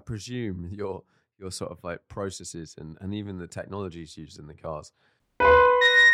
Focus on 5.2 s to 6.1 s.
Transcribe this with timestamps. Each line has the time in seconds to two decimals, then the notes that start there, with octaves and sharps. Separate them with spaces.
5.40 B4 C6
5.81 A#6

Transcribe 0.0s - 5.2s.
presume your your sort of like processes and and even the technologies used in the cars